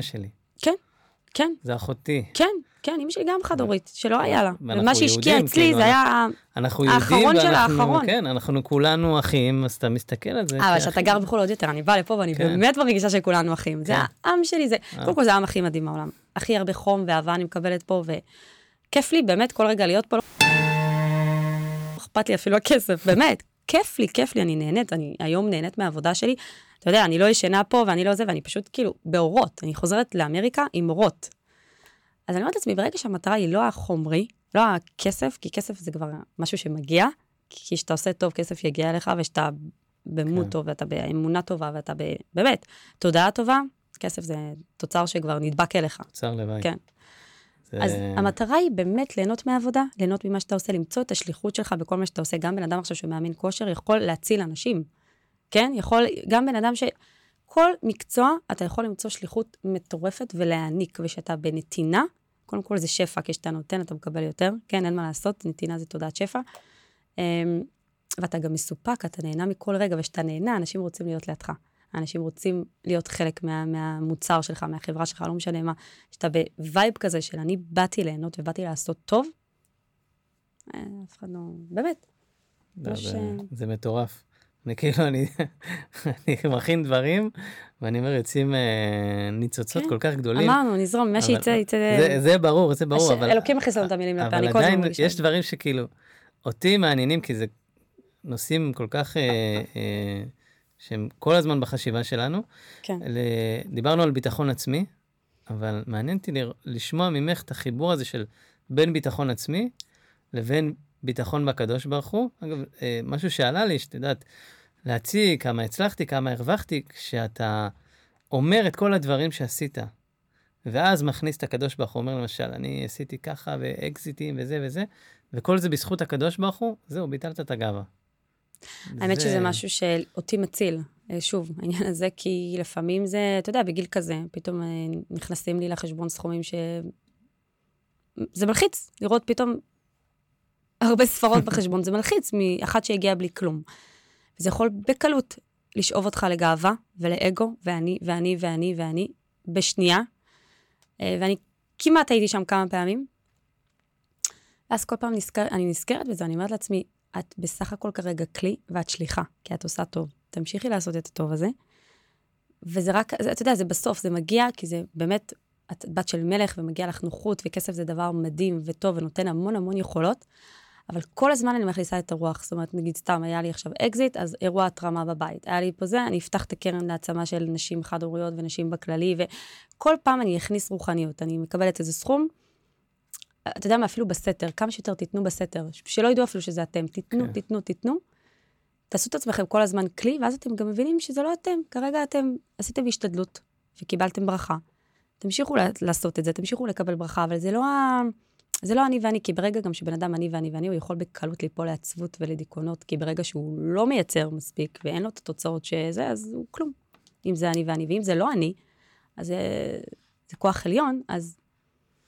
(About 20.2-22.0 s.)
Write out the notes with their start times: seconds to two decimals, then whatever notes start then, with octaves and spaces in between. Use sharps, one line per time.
20.41 D#3 A5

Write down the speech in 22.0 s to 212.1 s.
אכפת לי אפילו הכסף, באמת. כיף לי, כיף לי, אני נהנית, אני היום נהנית מהעבודה שלי. אתה יודע, אני לא ישנה פה ואני לא זה, ואני פשוט כאילו באורות. אני חוזרת לאמריקה עם אורות. אז אני אומרת לעצמי, ברגע שהמטרה היא לא החומרי, לא הכסף, כי כסף זה כבר משהו שמגיע, כי כשאתה עושה טוב, כסף יגיע אליך, ושאתה במות כן. טוב, ואתה באמונה טובה, ואתה ב... באמת, תודעה טובה, כסף זה תוצר שכבר נדבק אליך. צר לוואי. כן. זה- אז המטרה היא באמת ליהנות מהעבודה, ליהנות ממה שאתה עושה, למצוא את השליחות שלך בכל מה שאתה עושה. גם בן אדם עכשיו שמאמן כושר יכול להציל אנשים, כן? יכול, גם בן אדם ש... כל מקצוע אתה יכול למצוא שליחות מטורפת ולהעניק, ושאתה בנתינה, קודם כל זה שפע, כשאתה נותן אתה מקבל יותר, כן, אין מה לעשות, נתינה זה תודעת שפע. אמ, ואתה גם מסופק, אתה נהנה מכל רגע, וכשאתה נהנה, אנשים רוצים להיות לידך. אנשים רוצים להיות חלק מה, מהמוצר שלך, מהחברה שלך, לא משנה מה. שאתה ב vibe כזה של אני באתי ליהנות ובאתי לעשות טוב, אה, אף אחד לא, באמת. לא, אה, זה מטורף. אני כאילו, אני אני מכין דברים, ואני אומר, יוצאים אה, ניצוצות כן. כל כך גדולים. אמרנו, נזרום, מה שיצא, יצא... זה- זה ברור, זה ברור, הש- אבל... אלוקים מכניס לנו את המילים לפה, אבל עדיין. יש דברים שכאילו, אותי מעניינים, כי זה נושאים כל כך, אה, אה, שהם כל הזמן בחשיבה שלנו. כן. דיברנו על ביטחון עצמי, אבל מעניין אותי לשמוע ממך את החיבור הזה של בין ביטחון עצמי לבין ביטחון בקדוש ברוך הוא. אגב, אה, משהו שעלה לי, שאת יודעת, להציג כמה הצלחתי, כמה הרווחתי, כשאתה אומר את כל הדברים שעשית, ואז מכניס את הקדוש ברוך הוא, אומר למשל, אני עשיתי ככה ואקזיטים וזה וזה, וכל זה בזכות הקדוש ברוך הוא, זהו, ביטלת את הגאווה. האמת זה- שזה משהו שאותי מציל, אה, שוב, העניין הזה, כי לפעמים זה, אתה יודע, בגיל כזה, פתאום אה, נכנסים לי לחשבון סכומים ש... זה מלחיץ, לראות פתאום הרבה ספרות בחשבון, זה מלחיץ מאחת שהגיעה בלי כלום. וזה יכול בקלות לשאוב אותך לגאווה ולאגו, ואני, ואני, ואני, ואני, בשנייה. אה, ואני כמעט הייתי שם כמה פעמים. ואז כל פעם נזכר, אני נזכרת בזה, אני אומרת לעצמי, את בסך הכל כרגע כלי ואת שליחה, כי את עושה טוב. תמשיכי לעשות את הטוב הזה. וזה רק, זה, אתה יודע, זה בסוף, זה מגיע, כי זה באמת, את בת של מלך ומגיע לך נוחות, וכסף זה דבר מדהים וטוב ונותן המון המון יכולות, אבל כל הזמן אני מכניסה את הרוח, זאת אומרת, נגיד סתם, היה לי עכשיו אקזיט, אז אירוע התרמה בבית. היה לי פה זה, אני אפתח את הקרן להעצמה של נשים חד-הוריות ונשים בכללי, וכל פעם אני אכניס רוחניות, אני מקבלת איזה סכום, אתה יודע מה, אפילו בסתר, כמה שיותר תיתנו בסתר, שלא ידעו אפילו שזה אתם, תיתנו, כן. תיתנו, תיתנו. תעשו את עצמכם כל הזמן כלי, ואז אתם גם מבינים שזה לא אתם, כרגע אתם עשיתם השתדלות וקיבלתם ברכה. תמשיכו לעשות את זה, תמשיכו לקבל ברכה, אבל זה לא, ה... זה לא אני ואני, כי ברגע גם שבן אדם אני ואני ואני, הוא יכול בקלות ליפול לעצבות ולדיכאונות, כי ברגע שהוא לא מייצר מספיק ואין לו את התוצאות שזה, אז הוא כלום. אם זה אני ואני, ואם זה לא אני, אז זה, זה כוח עליון, אז,